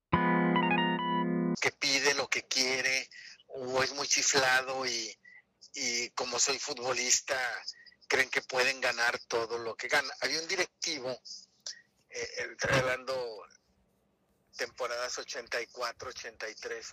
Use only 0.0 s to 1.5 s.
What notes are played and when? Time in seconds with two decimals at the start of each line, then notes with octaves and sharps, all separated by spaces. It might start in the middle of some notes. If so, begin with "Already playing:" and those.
0.13 F3 G#3 B3 B5
0.56 B5
0.63 A#5
0.71 G#5
0.78 A#5
0.99 B5